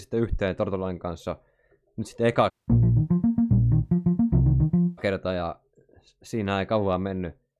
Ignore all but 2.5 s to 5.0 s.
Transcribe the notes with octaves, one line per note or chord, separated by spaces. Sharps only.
A#1 A#2 A#3
F3
D#3
F3
A#3
A#3
A#1 A#2 G3
D#3
F3
F3
A#3
C2 C3 F3
D#3
D#3
F3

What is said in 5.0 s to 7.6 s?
kerta ja siinä ei kauan mennyt.